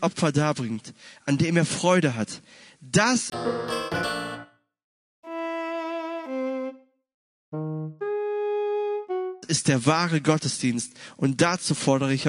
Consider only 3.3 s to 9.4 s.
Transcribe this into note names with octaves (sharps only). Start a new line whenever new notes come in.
E2 A#2
A#3 B4
D#3 E4 C5
A#1 E3 F3 F#6 D7
A3 A#3 D4
E4
C4
D#3
G#4
F#4